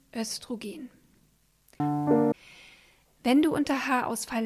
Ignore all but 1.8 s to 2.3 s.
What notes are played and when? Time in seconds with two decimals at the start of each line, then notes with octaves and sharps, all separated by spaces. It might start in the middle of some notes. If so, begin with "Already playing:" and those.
Already playing: D3
2.07 A#3 D4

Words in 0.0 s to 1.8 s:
Östrogen.